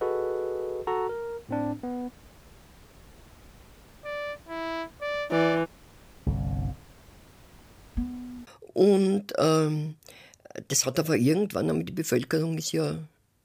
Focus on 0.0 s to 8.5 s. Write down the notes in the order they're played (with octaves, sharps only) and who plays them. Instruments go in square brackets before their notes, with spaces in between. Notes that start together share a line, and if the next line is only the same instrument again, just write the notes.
[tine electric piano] F#4 G#4 A4 B4 D#5
F#4 A4 A#5
A#4
A2 C4 D4
B3
[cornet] D5
E4
D5
[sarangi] E3 [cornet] D5
[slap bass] G1 C2
[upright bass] B3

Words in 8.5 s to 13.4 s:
und ähm, das hat aber irgendwann einmal, die Bevölkerung ist ja